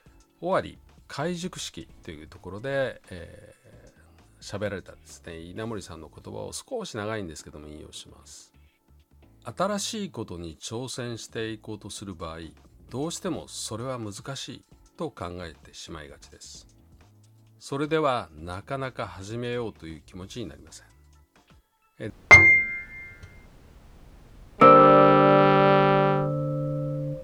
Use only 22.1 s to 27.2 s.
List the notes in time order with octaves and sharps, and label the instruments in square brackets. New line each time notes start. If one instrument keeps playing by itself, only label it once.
[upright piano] C7
[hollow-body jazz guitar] D3 A#3 D4 [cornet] G3 [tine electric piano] C5 D5 D6 [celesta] E6